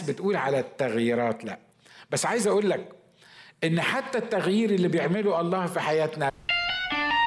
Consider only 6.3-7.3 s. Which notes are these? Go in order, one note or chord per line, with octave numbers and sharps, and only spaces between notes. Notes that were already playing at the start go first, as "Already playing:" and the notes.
F5
F#5
D4
A#5